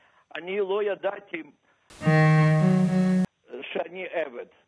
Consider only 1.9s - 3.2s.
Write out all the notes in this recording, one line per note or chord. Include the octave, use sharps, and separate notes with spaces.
D#3
F#3
F#3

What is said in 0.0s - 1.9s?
אני לא ידעתי